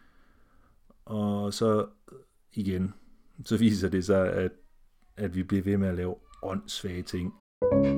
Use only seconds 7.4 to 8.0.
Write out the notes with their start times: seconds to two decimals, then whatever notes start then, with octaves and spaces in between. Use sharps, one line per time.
7.62 B4
7.71 C#2 C#5